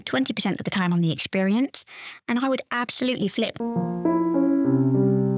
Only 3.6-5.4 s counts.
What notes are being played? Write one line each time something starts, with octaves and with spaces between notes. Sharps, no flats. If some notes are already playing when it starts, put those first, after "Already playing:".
Already playing: A#3
F3
E4
C#4
C3
G3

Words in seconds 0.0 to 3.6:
20% of the time on the experience. And I would absolutely flip